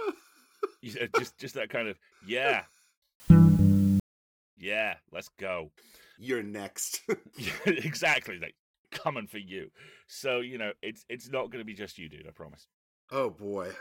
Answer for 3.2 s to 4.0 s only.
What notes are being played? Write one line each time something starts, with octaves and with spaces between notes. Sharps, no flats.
G2 E3
G2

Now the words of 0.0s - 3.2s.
You know, just, just that kind of, yeah,